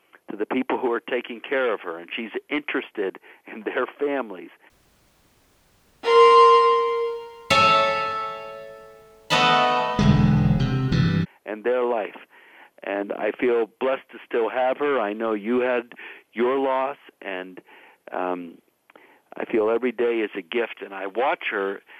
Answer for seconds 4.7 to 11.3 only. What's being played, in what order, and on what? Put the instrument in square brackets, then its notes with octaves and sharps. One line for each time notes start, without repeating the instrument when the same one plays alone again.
[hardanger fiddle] A#4 C6
[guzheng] A4 C#5 E5 G#5 A5
A3 B3 D#5 A5 B5
[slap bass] E1 D3 G#3
C3
G2 E3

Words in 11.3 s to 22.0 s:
and their life. And I feel blessed to still have her. I know you had your loss, and um, I feel every day is a gift, and I watch her.